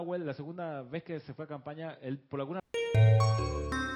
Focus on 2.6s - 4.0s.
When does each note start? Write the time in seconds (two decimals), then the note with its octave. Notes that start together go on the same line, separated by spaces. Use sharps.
2.74 A#4
2.95 A2
3.20 C#6
3.38 D2
3.72 C4